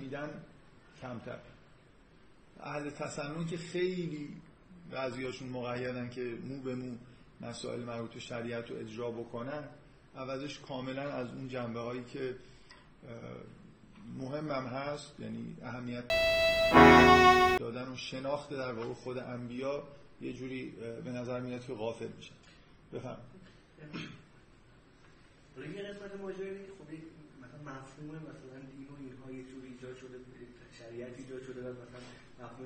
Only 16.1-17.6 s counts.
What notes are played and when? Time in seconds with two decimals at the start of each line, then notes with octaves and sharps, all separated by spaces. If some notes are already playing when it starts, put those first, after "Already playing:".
Already playing: E5
16.72 E2 C#3 E3 F#4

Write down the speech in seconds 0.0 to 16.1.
میدن کمتر. اهل تسنن که خیلی بعضیاشون مقیدن که مو به مو مسائل مربوط شریعت رو اجرا بکنن عوضش کاملا از اون جنبه هایی که مهم هم هست یعنی اهمیت